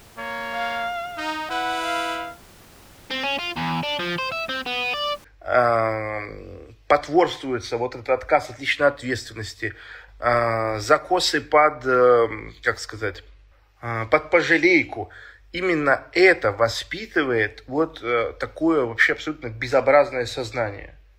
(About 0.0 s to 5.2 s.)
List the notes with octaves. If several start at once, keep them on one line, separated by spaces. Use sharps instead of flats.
A#3 C#5
F5
D#4
E4 B4 F#5
F5
C4
C#4
F4
E2
D4
F3
C5
E5
C4
B3
D5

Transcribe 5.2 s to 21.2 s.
э, потворствуется вот этот отказ от личной ответственности, э, закосы под, э, как сказать, э, под пожалейку– именно это воспитывает вот э, такое вообще абсолютно безобразное сознание.